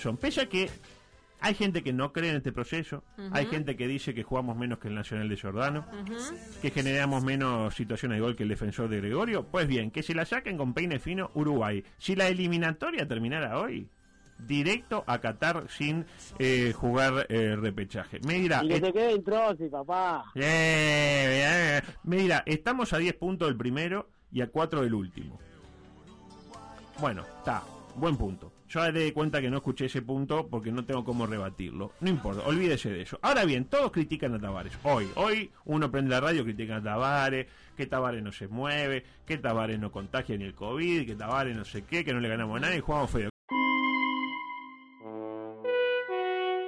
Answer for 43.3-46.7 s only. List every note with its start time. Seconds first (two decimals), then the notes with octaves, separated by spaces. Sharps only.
43.51 C4 D#4 B5 C6
45.01 A2
45.65 B4
46.09 F#4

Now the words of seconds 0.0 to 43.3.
son, pese a que hay gente que no cree en este proceso, hay gente que dice que jugamos menos que el Nacional de Jordano, que generamos menos situaciones de gol que el defensor de Gregorio. Pues bien, que se la saquen con peine fino Uruguay. Si la eliminatoria terminara hoy, directo a Qatar sin eh, jugar eh, repechaje. Me dirá, Y que eh, te quede en Trozzi, papá. bien. me dirá, estamos a 10 puntos del primero y a 4 del último. Bueno, está, buen punto. Yo haré de cuenta que no escuché ese punto porque no tengo cómo rebatirlo. No importa, olvídese de eso. Ahora bien, todos critican a Tavares. Hoy, hoy uno prende la radio, critican a Tavares, que Tavares no se mueve, que Tavares no contagia ni el COVID, que Tavares no sé qué, que no le ganamos a nadie jugamos feo,